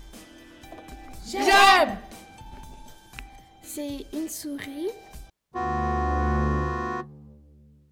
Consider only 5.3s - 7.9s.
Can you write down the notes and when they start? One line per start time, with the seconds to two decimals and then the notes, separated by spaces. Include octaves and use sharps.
5.55 D2 B3 F4 F#4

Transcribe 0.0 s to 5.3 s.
J'aime C'est une souris,